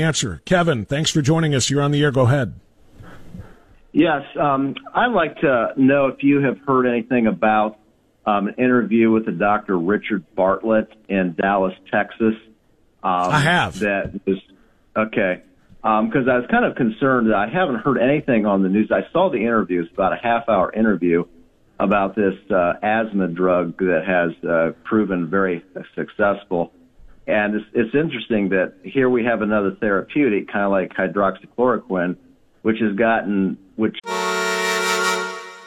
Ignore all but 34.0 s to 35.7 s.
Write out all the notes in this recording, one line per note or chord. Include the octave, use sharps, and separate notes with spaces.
F#3 A3 A#4